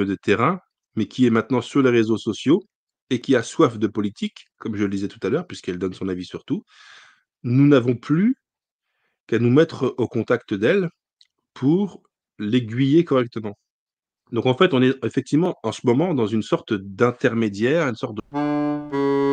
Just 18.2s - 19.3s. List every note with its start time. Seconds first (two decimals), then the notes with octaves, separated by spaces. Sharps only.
18.34 D3
18.93 C#3